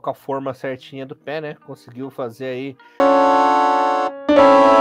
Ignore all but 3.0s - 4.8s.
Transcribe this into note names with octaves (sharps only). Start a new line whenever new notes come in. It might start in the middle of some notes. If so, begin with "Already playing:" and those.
Already playing: C#4 D4 F4 A4 C#5 F#5
D4
C4 C#4 E4 A4 C#5 E5